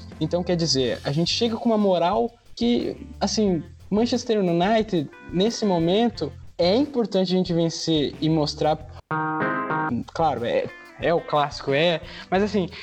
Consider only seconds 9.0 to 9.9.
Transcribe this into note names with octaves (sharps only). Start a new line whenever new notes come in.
D#3
G#3 C4 E4
D#3